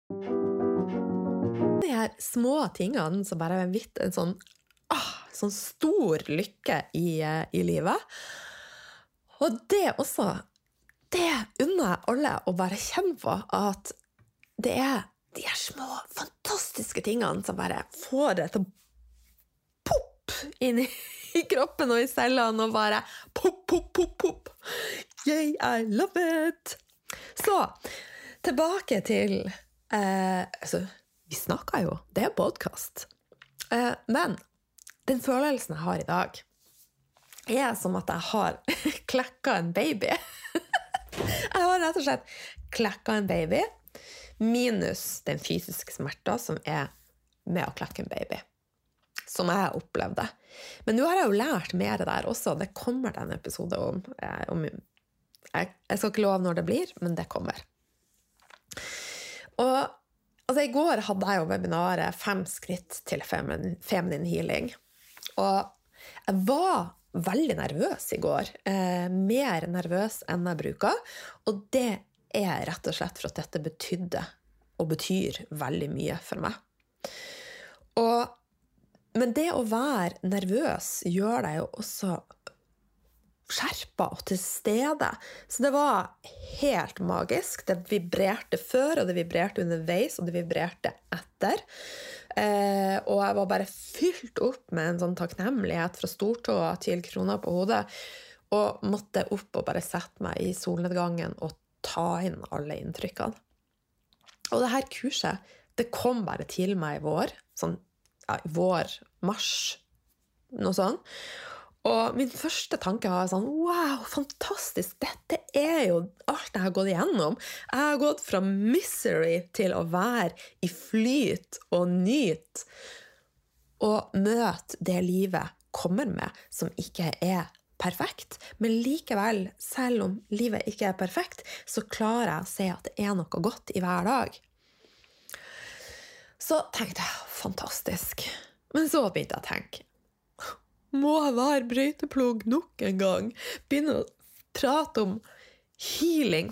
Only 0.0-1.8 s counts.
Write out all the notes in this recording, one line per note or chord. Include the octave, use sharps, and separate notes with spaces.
G3
B3 E4 G4
G3
B3 E4 G4
F#3
A#3 C#4
F#3
A#3 C#4
A#2
F3 A#3 D#4 G#4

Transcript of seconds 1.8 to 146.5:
de her små tingene som bare er blitt en sånn, ah, sånn stor lykke i, eh, i livet. Og det også Det unner jeg alle å bare kjenne på. At det er de her små, fantastiske tingene som bare får det til å poppe inn i i kroppen og i cellene og bare pop, pop, pop, pop. Yay, I love it! Så tilbake til eh, altså, Vi snakker jo, det er podkast. Eh, men den følelsen jeg har i dag, er som at jeg har klekka en baby. jeg har rett og slett klekka en baby, minus den fysiske smerta som er med å klekke en baby som jeg opplevde. Men nå har jeg jo lært mer der også. Det kommer det en episode om. Eh, om jeg, jeg, skal ikke love når det blir, men det kommer. Og altså, I går hadde jeg jo webinaret 'Fem skritt til feminine healing'. Og jeg var veldig nervøs i går. Eh, mer nervøs enn jeg bruker. Og det er rett og slett for at dette betydde og betyr veldig mye for meg. Og men det å være nervøs gjør deg jo også skjerpa og til stede. Så det var helt magisk. Det vibrerte før, og det vibrerte underveis, og det vibrerte etter. Eh, og jeg var bare fylt opp med en sånn takknemlighet fra stortåa til krona på hodet. Og måtte opp og bare sette meg i solnedgangen og ta inn alle inntrykkene. Og det her kurset det kom bare til meg i vår. sånn ja, vår, mars, noe sånt. Og min første tanke var sånn Wow, fantastisk! Dette er jo alt jeg har gått igjennom. Jeg har gått fra misery til å være i flyt og nyte. Og møte det livet kommer med, som ikke er perfekt. Men likevel, selv om livet ikke er perfekt, så klarer jeg å se at det er noe godt i hver dag. Så tenkte jeg fantastisk. Men så begynte jeg å tenke Må jeg være brøyteplog nok en gang? Begynne å prate om healing.